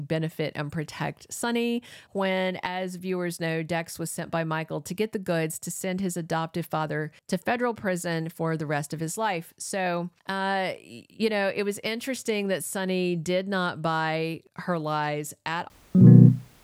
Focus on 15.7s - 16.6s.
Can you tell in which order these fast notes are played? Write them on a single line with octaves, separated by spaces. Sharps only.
F#3 A#3 B2 D#3 B3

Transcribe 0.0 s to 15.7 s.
benefit and protect Sonny, when, as viewers know, Dex was sent by Michael to get the goods to send his adoptive father to federal prison for the rest of his life. So, uh, you know, it was interesting that Sonny did not buy her lies at